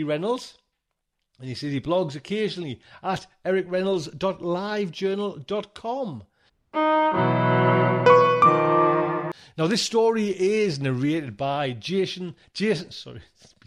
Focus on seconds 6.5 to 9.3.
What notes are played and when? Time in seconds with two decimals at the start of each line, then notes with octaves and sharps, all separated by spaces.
6.74 D#4
7.13 B2 E3 F#3
8.06 B4 C#6
8.42 D#3 F3 D6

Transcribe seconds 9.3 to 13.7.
Now, this story is narrated by Jason, Jason, sorry,